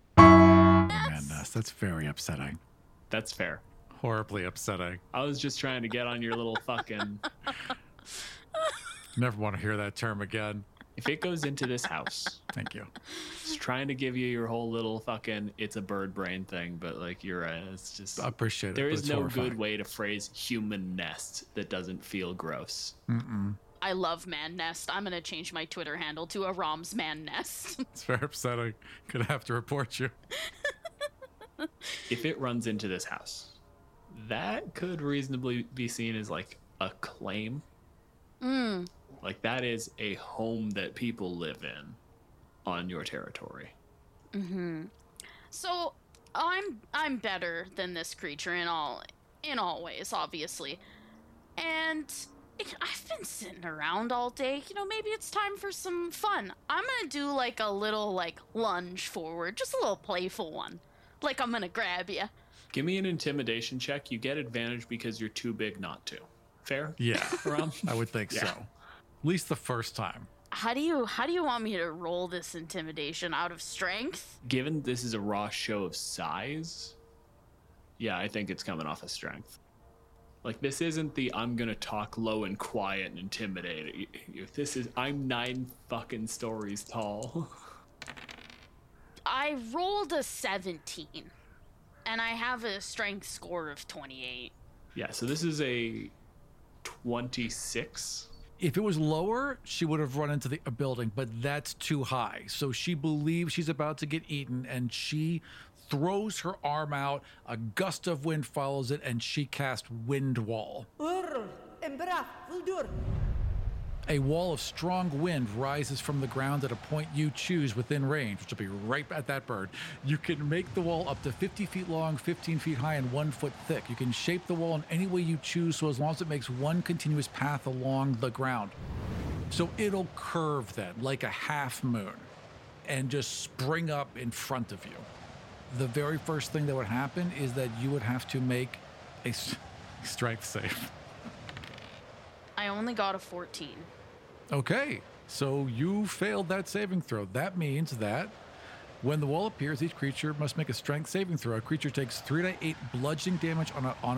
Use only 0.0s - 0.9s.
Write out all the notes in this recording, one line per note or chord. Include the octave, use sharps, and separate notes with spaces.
F#2 E4 C#6